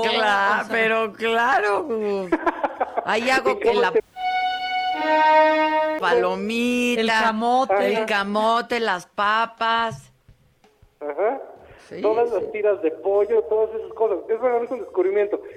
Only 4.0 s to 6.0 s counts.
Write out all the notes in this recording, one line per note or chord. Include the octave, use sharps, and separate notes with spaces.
F#5
D#4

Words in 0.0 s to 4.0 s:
Claro, o sea, pero claro. Ahí hago ¿Y que la fue?